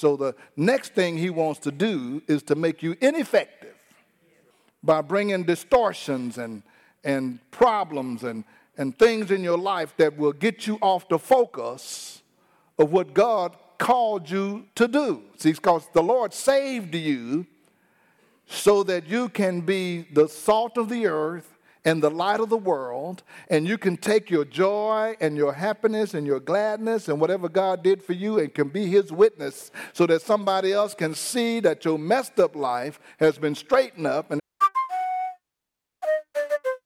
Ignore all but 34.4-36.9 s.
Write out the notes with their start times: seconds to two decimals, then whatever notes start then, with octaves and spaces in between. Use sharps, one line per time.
34.61 D6
34.75 C6
34.90 F#5
36.03 F#5
36.06 D#5
36.35 D5
36.50 D5
36.65 C5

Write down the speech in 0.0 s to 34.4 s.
So the next thing he wants to do is to make you ineffective by bringing distortions and and problems and, and things in your life that will get you off the focus of what God called you to do. See, because the Lord saved you so that you can be the salt of the earth and the light of the world, and you can take your joy and your happiness and your gladness and whatever God did for you and can be His witness so that somebody else can see that your messed up life has been straightened up and